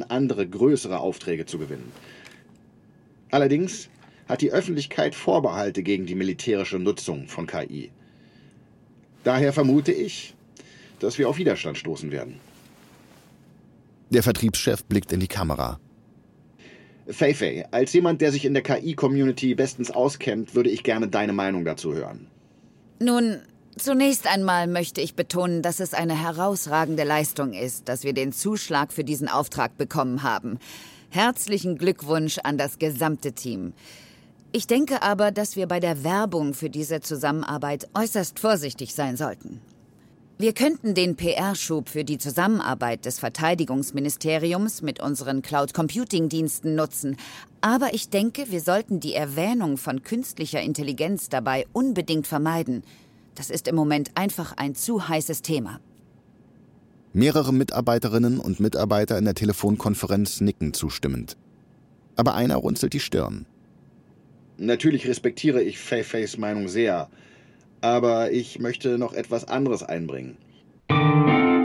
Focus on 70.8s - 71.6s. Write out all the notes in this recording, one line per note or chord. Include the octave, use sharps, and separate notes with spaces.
D3 D#3 D6
C4 D#4 F4 A4 F#5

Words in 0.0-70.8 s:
andere größere Aufträge zu gewinnen. Allerdings hat die Öffentlichkeit Vorbehalte gegen die militärische Nutzung von KI. Daher vermute ich, dass wir auf Widerstand stoßen werden. Der Vertriebschef blickt in die Kamera. Fei Fei, als jemand, der sich in der KI-Community bestens auskennt, würde ich gerne deine Meinung dazu hören. Nun, zunächst einmal möchte ich betonen, dass es eine herausragende Leistung ist, dass wir den Zuschlag für diesen Auftrag bekommen haben. Herzlichen Glückwunsch an das gesamte Team. Ich denke aber, dass wir bei der Werbung für diese Zusammenarbeit äußerst vorsichtig sein sollten. Wir könnten den PR-Schub für die Zusammenarbeit des Verteidigungsministeriums mit unseren Cloud Computing Diensten nutzen, aber ich denke, wir sollten die Erwähnung von künstlicher Intelligenz dabei unbedingt vermeiden. Das ist im Moment einfach ein zu heißes Thema. Mehrere Mitarbeiterinnen und Mitarbeiter in der Telefonkonferenz nicken zustimmend. Aber einer runzelt die Stirn. Natürlich respektiere ich Feis Meinung sehr, aber ich möchte noch etwas anderes einbringen.